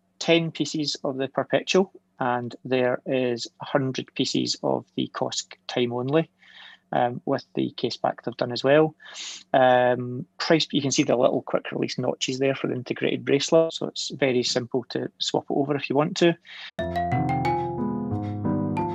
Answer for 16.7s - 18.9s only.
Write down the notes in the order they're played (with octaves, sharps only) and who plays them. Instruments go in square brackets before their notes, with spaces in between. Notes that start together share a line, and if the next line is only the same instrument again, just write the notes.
[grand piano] F2 [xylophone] E5
[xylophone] F5
[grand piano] C3 D#3 [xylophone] F#5
[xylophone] G5
[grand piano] F3 [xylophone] G#5
[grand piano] G#3 B3
G#2
D#3 G3 B3
[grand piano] F3 [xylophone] A5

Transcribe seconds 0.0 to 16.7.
10 pieces of the Perpetual, and there is 100 pieces of the COSC time only. Um, with the case back they've done as well. Um, price, you can see the little quick release notches there for the integrated bracelet, so it's very simple to swap it over if you want to.